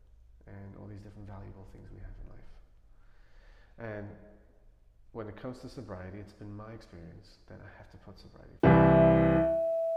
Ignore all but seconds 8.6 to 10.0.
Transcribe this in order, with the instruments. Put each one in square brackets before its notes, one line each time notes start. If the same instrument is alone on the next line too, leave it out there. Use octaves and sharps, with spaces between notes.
[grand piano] C2 C3 E3 [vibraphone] E5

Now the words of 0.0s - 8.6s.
and all these different valuable things we have in life. And when it comes to sobriety, it's been my experience that I have to put sobriety